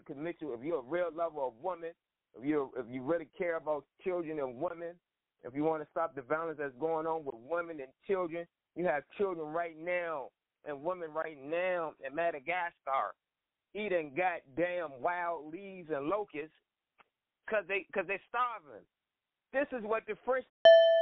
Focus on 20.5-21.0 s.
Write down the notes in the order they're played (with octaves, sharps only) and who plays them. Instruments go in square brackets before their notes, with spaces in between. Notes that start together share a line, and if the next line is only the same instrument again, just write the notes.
[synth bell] E5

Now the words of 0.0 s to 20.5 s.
commit to, if you're a real lover of women, if you if you really care about children and women, if you want to stop the violence that's going on with women and children, you have children right now and women right now in Madagascar eating goddamn wild leaves and locusts because they because they're starving. This is what the French